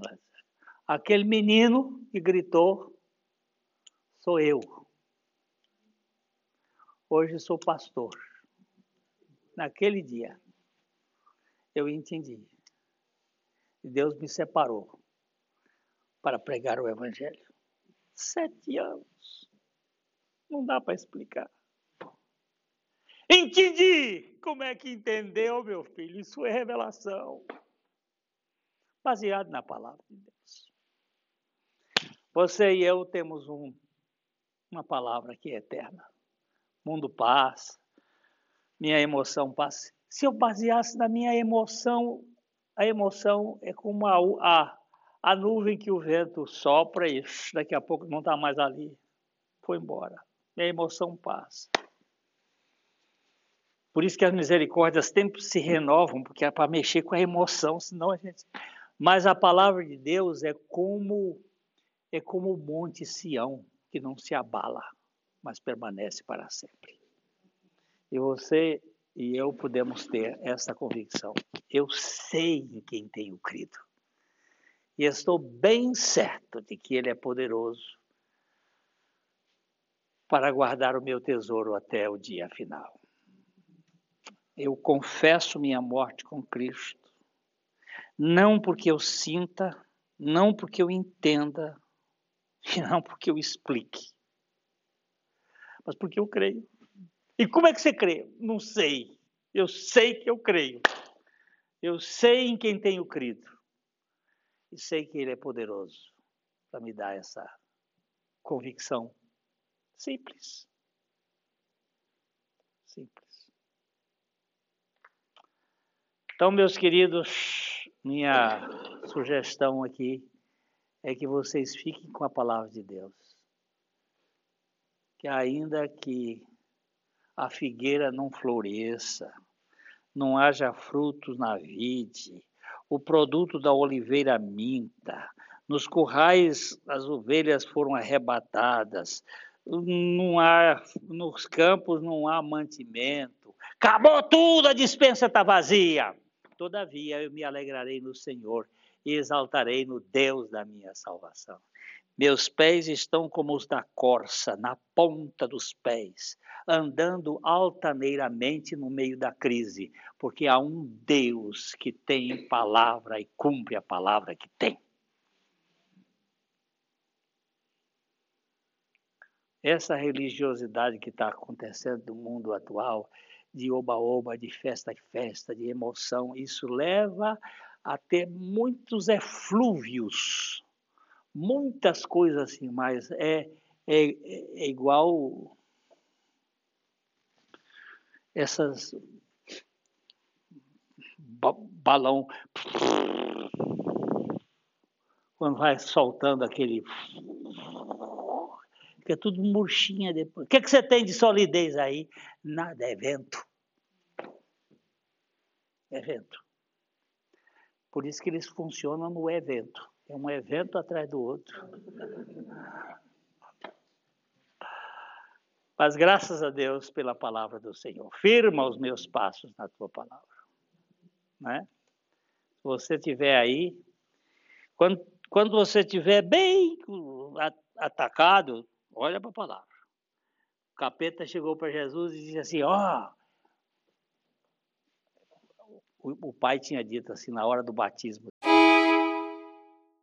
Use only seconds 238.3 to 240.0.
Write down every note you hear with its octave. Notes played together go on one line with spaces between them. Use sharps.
E4 G#4